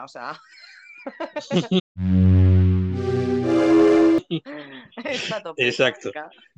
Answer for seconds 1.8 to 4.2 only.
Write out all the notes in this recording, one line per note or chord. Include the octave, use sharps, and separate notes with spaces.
F#2
B2 G4
E4 G#4 C5 D5 F5